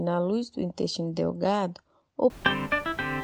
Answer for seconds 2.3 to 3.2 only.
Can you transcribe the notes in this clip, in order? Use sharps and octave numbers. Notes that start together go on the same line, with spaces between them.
D3 G3 C4 G4 G5
D4 D5
E4
D3 C4 G4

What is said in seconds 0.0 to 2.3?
na luz do intestino delgado, o